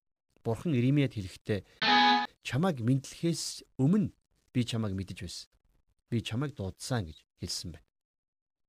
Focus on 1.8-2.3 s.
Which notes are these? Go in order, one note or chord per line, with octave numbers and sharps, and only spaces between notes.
A3
B3 G#4